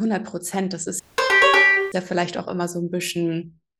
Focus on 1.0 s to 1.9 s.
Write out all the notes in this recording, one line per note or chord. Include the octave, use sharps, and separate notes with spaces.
C5
G4
C#5
G4